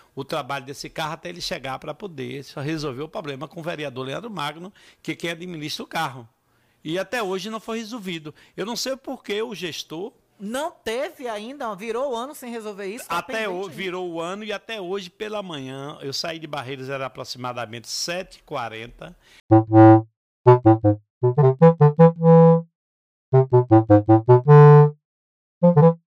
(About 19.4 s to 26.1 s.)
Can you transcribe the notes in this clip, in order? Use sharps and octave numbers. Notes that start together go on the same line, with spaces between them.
A2
A2
B2
A2
G#2
B2
D3
C3
E3
D3
E3
E3
C3
B2
A2
G#2
A2
B2
D3
F3
D3
E3